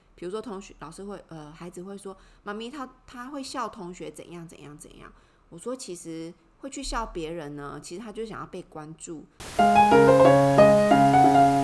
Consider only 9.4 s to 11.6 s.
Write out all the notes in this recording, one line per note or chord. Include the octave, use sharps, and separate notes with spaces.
G#3 F5
G#5
C#3 A#4
C5
C5
C#3 C#5
G#3 D#5
C#3 F5
F#5
C#3
F5